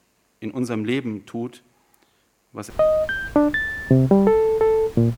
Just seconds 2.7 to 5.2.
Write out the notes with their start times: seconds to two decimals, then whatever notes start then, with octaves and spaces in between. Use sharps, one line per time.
2.79 D#5
3.09 G6
3.36 D4
3.54 A6
3.91 C3
4.11 G3
4.27 A4
4.61 A4
4.97 A#2